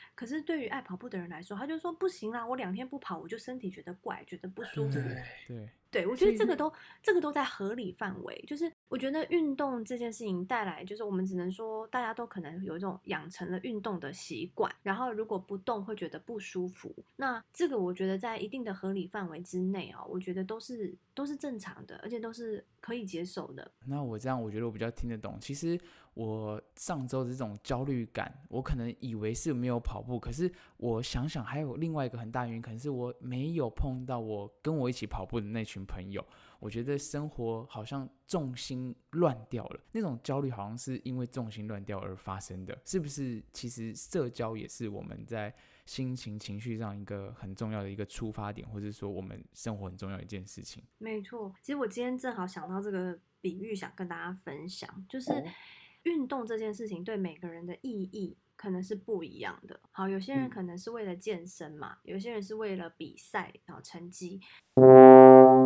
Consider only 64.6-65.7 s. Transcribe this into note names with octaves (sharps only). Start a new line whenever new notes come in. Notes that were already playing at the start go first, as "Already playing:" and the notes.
C3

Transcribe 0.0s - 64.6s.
可是对于爱跑步的人来说，他就说不行啦，我两天不跑，我就身体觉得怪，觉得不舒服。对。对，我觉得这个都这个都在合理范围，就是我觉得运动这件事情带来，就是我们只能说，大家都可能有一种养成了运动的习惯，然后如果不动会觉得不舒服。那这个我觉得在一定的合理范围之内啊，我觉得都是都是正常的，而且都是可以接受的。那我这样，我觉得我比较听得懂。其实我上周的这种焦虑感，我可能以为是没有跑步，可是我想想，还有另外一个很大原因，可能是我没有碰到我跟我一起跑步的那群朋友。我觉得生活好像重心乱掉了，那种焦虑好像是因为重心乱掉而发生的，是不是？其实社交也是我们在心情、情绪上一个很重要的一个出发点，或者说我们生活很重要一件事情。没错，其实我今天正好想到这个比喻，想跟大家分享，就是运动这件事情对每个人的意义。可能是不一样的。好，有些人可能是为了健身嘛，有些人是为了比赛然后成绩，